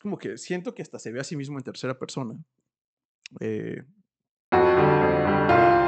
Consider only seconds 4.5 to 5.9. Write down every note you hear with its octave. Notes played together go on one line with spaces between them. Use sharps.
F2 F#4
D3 G3
F2
D3 G3
C2 F4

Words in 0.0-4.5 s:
como que siento que hasta se ve a sí mismo en tercera persona. Eh,